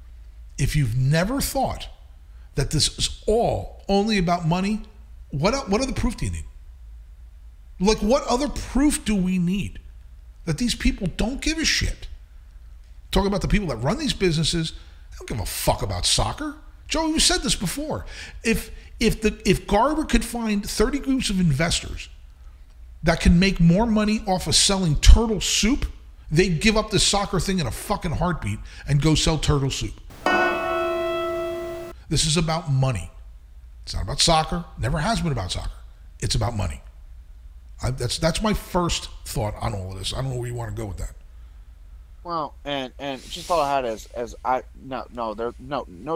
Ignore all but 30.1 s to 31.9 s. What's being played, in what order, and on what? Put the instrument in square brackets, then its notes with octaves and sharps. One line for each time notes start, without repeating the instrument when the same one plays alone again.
[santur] F4 D5 [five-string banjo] F#4 [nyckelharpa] E5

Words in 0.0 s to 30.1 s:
If you've never thought that this is all only about money, what what other proof do you need? Like what other proof do we need that these people don't give a shit? Talking about the people that run these businesses, they don't give a fuck about soccer. Joe, you said this before. If if the if Garber could find 30 groups of investors that can make more money off of selling turtle soup, they'd give up the soccer thing in a fucking heartbeat and go sell turtle soup.